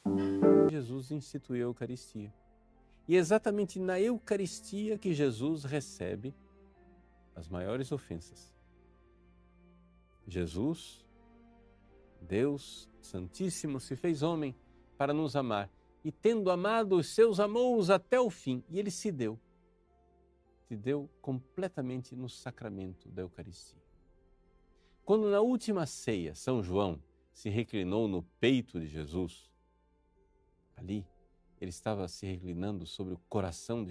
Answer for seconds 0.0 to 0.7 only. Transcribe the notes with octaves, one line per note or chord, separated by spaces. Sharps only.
G2
E3 G3 D4 A4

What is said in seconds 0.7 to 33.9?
Jesus instituiu a Eucaristia. E é exatamente na Eucaristia que Jesus recebe as maiores ofensas. Jesus, Deus Santíssimo, se fez homem para nos amar e, tendo amado os seus, amou-os até o fim. E ele se deu, se deu completamente no sacramento da Eucaristia. Quando na última ceia São João se reclinou no peito de Jesus, ali, ele estava se reclinando sobre o coração de